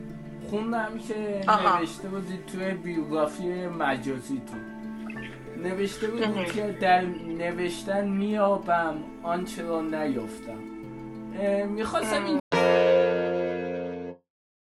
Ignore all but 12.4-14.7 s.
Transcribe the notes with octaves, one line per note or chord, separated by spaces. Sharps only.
F2 A#4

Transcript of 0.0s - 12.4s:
خوندم که آها. نوشته بودید توی بیوگرافی مجازیتون. نوشته. بودید که در نوشتن میابم آنچه را نیافتم. می‌خواستم این.